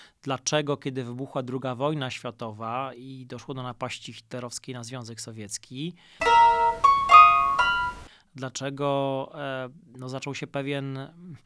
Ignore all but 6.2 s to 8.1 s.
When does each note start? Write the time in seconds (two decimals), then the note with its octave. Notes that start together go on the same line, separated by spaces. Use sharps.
6.21 A#4 E5
6.84 C#6
7.09 F5 C#6 D#6
7.59 B5 F6